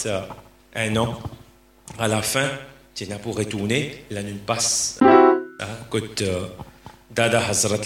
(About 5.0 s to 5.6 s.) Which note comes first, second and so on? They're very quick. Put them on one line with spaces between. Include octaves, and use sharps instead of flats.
C4 G4 E4 F#4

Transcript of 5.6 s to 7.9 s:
hein, côté euh, Dada Hazrat